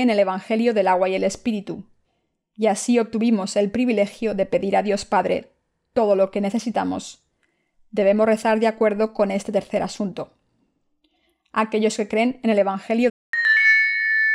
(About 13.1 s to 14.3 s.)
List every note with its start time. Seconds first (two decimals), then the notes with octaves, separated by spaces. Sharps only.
13.33 A#6
13.45 A6
13.57 C#7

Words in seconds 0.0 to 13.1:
en el Evangelio del agua y el espíritu, y así obtuvimos el privilegio de pedir a Dios Padre todo lo que necesitamos, debemos rezar de acuerdo con este tercer asunto. Aquellos que creen en el Evangelio